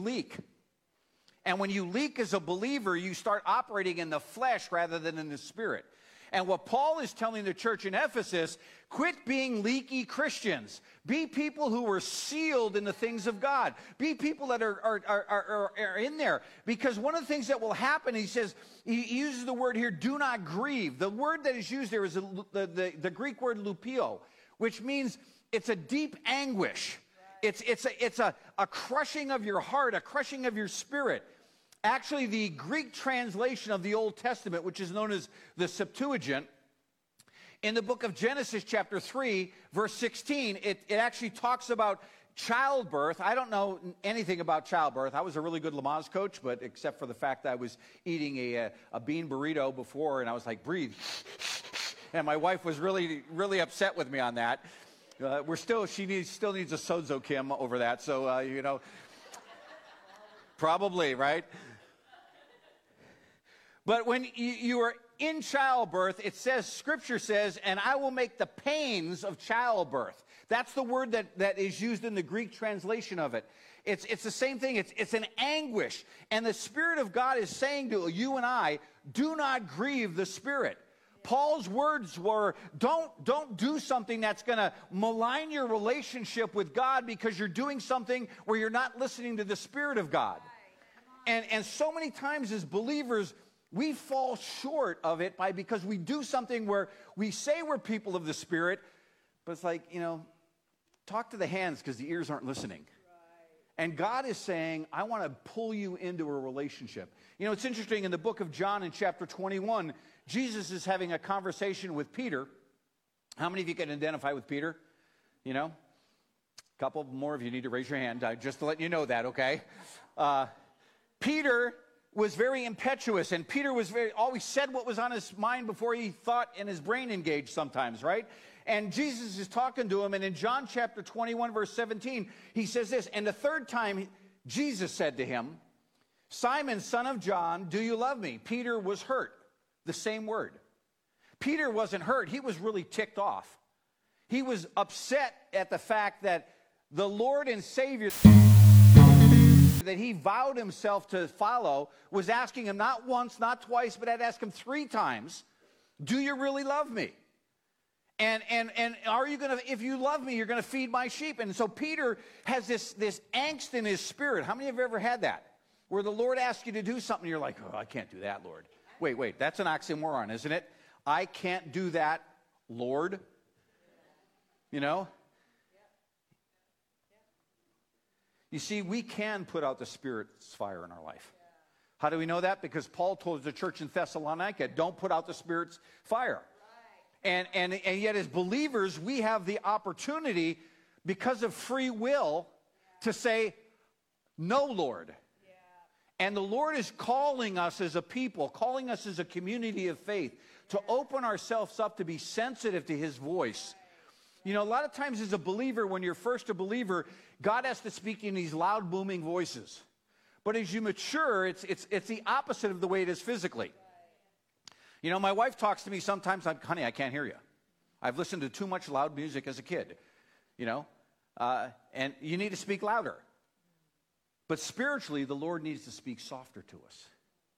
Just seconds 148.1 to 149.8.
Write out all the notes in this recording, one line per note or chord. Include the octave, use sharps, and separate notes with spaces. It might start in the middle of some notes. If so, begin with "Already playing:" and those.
G#2 G#3
F2 C#3 A3
G#3
A3
A#3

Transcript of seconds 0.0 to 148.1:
leak. And when you leak as a believer, you start operating in the flesh rather than in the spirit. And what Paul is telling the church in Ephesus quit being leaky Christians. Be people who are sealed in the things of God. Be people that are, are, are, are, are in there. Because one of the things that will happen, he says, he uses the word here, do not grieve. The word that is used there is the, the, the Greek word lupeo, which means it's a deep anguish. It's, it's, a, it's a, a crushing of your heart, a crushing of your spirit. Actually, the Greek translation of the Old Testament, which is known as the Septuagint, in the book of Genesis, chapter 3, verse 16, it, it actually talks about childbirth. I don't know anything about childbirth. I was a really good Lamaze coach, but except for the fact that I was eating a, a bean burrito before, and I was like, breathe. and my wife was really, really upset with me on that. Uh, we're still, she needs, still needs a sozo Kim over that. So, uh, you know, probably, right? But when you are in childbirth, it says, Scripture says, and I will make the pains of childbirth. That's the word that, that is used in the Greek translation of it. It's, it's the same thing. It's, it's an anguish. And the Spirit of God is saying to you and I, do not grieve the Spirit. Paul's words were don't, don't do something that's going to malign your relationship with God because you're doing something where you're not listening to the Spirit of God. And, and so many times as believers, we fall short of it by because we do something where we say we're people of the Spirit, but it's like, you know, talk to the hands because the ears aren't listening. And God is saying, I want to pull you into a relationship. You know, it's interesting in the book of John in chapter 21, Jesus is having a conversation with Peter. How many of you can identify with Peter? You know? A couple more of you need to raise your hand, uh, just to let you know that, okay? Uh, Peter was very impetuous, and Peter was very always said what was on his mind before he thought and his brain engaged sometimes, right? And Jesus is talking to him, and in John chapter 21, verse 17, he says this, and the third time Jesus said to him, Simon, son of John, do you love me? Peter was hurt. The same word. Peter wasn't hurt, he was really ticked off. He was upset at the fact that the Lord and Savior